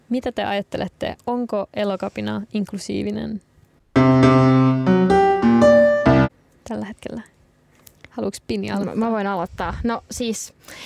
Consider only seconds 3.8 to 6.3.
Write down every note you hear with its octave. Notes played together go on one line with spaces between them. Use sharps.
C3
C3
F#3
G4
A#2
D5
C2